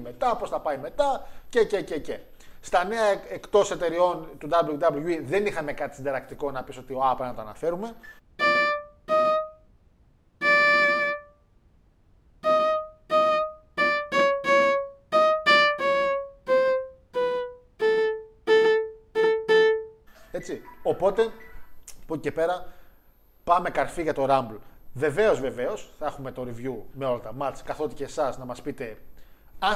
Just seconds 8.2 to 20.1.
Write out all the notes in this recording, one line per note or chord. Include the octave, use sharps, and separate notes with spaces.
D5
D#5
D5
D#5
D#5
D5
C#5
C#5
D#5
D5
C#5
C5
B4
A4
A4
A4
A4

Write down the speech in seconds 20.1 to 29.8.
Έτσι. Οπότε, από εκεί και πέρα, Πάμε καρφί για το Rumble. Βεβαίως, βεβαίως, θα έχουμε το review με όλα τα match, καθότι και εσάς να μας πείτε αν